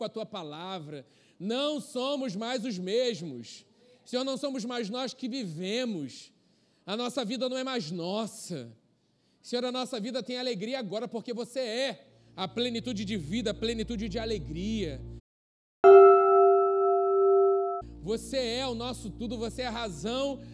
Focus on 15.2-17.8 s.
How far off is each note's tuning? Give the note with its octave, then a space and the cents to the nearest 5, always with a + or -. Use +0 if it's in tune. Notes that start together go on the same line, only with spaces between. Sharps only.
G4 -5 F5 +0 E6 +0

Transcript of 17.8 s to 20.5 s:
Você é o nosso tudo, você é a razão